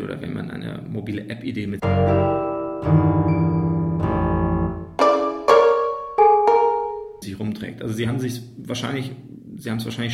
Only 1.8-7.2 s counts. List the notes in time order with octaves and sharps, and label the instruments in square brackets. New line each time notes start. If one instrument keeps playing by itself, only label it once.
[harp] F#1 A#3 A#4 D5 F5 C7
E4 G4 A#4 E5
G1 E2 D#3
D7
A1 F2
[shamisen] C#3 E4 D5
[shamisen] A#4 C#5 D5 [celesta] C#6
[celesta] G#4 A4 G#5
[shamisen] A#4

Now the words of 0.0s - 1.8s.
oder wenn man eine mobile App-Idee mit